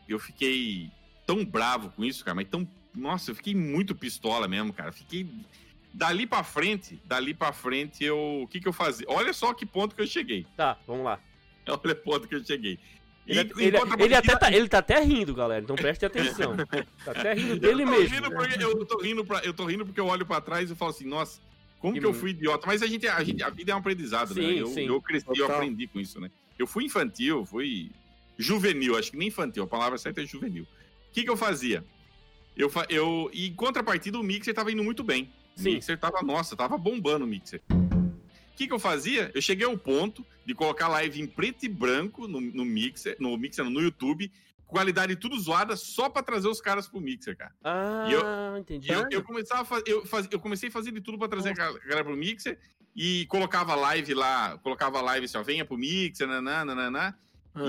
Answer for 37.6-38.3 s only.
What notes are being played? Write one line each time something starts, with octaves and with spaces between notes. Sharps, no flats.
F2
F2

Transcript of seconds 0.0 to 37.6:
Eu fiquei tão bravo com isso, cara, mas tão. Nossa, eu fiquei muito pistola mesmo, cara. Fiquei. Dali pra frente, dali pra frente, eu. O que que eu fazia? Olha só que ponto que eu cheguei. Tá, vamos lá. Olha o ponto que eu cheguei. Ele, ele, ele, até tá, ele tá até rindo, galera. Então preste atenção. tá até rindo dele mesmo. eu, tô rindo pra, eu tô rindo porque eu olho pra trás e falo assim, nossa, como que, que eu fui idiota? Mas a gente, a gente, a vida é um aprendizado, né? sim, né? Eu, sim. eu cresci, Total. eu aprendi com isso, né? Eu fui infantil, fui juvenil, acho que nem infantil, a palavra certa é juvenil. O que que eu fazia? Eu, eu, e em contrapartida, o Mixer tava indo muito bem. Sim. O Mixer tava, nossa, tava bombando o Mixer.